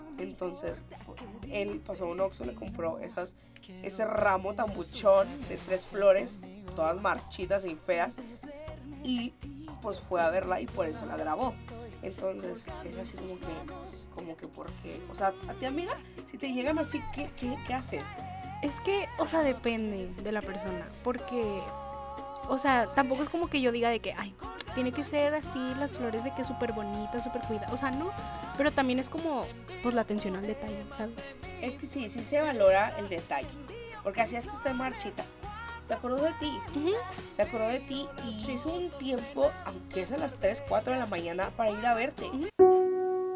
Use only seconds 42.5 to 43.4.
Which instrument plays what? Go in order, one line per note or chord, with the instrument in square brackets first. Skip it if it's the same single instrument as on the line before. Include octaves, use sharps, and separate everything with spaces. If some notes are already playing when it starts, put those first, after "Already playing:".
[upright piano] F#4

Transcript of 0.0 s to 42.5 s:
Entonces, él pasó a un Oxxo, le compró esas, ese ramo tan buchón de tres flores, todas marchitas y feas. Y pues fue a verla y por eso la grabó. Entonces, es así como que, como que porque, o sea, a ti amiga, si te llegan así, ¿qué, qué, qué haces? Es que, o sea, depende de la persona. Porque, o sea, tampoco es como que yo diga de que, ay, tiene que ser así las flores de que súper bonitas, súper cuidadas. O sea, no. Pero también es como, pues, la atención al detalle, ¿sabes? Es que sí, sí se valora el detalle. Porque así hasta está marchita. Se acordó de ti. Se acordó de ti y hizo un tiempo, aunque es a las 3, 4 de la mañana, para ir a verte.